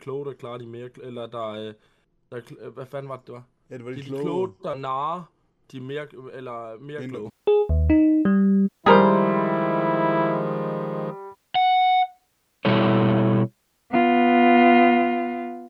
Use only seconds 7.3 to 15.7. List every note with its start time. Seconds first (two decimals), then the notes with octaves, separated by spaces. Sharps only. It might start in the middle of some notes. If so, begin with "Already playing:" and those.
7.47 G#4
7.69 D#2
7.90 D#4
8.25 G3
8.86 D#3 F3 G3 G#3 E4 G#4 A#4 C5
11.55 F#5
12.65 B2 G3 E4 A4 C#5
13.91 B3 F4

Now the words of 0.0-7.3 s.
kloge, der klarer de mere, eller der, øh, der øh, hvad fanden var det, det var? Ja, det var de de kloge. kloge, der narer, de er mere, eller mere mindre, kloge.